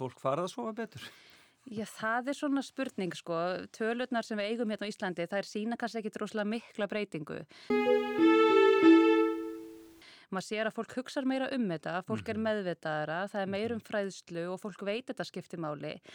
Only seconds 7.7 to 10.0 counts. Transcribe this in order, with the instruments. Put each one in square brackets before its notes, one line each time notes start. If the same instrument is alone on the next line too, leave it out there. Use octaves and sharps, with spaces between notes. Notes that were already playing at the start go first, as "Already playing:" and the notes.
Already playing: [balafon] B3 [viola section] G#4
[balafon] B4
[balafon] E4 [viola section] A4
[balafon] G4
[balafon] E4 [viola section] A4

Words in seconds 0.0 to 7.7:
Já, það er svona spurning sko, tölurnar sem við eigum hérna á Íslandi, það er sína kannski ekki droslega mikla breytingu.